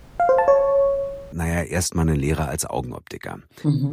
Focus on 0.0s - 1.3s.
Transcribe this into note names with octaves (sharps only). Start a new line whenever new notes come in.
F5
C5
A5
C#5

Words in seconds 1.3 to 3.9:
Naja, erst mal eine Lehre als Augenoptiker. Mhm.